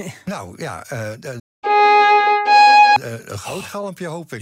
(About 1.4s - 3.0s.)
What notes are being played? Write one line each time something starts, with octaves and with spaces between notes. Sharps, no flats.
G#4
G#5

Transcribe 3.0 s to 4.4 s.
een groot galmpje hoop ik.